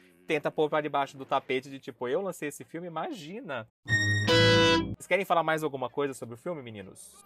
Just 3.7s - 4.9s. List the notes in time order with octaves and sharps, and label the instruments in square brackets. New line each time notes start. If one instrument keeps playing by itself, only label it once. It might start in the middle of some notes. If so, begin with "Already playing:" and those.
[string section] G#2 A#6
[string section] A1 G2 [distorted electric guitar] E4 [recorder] B4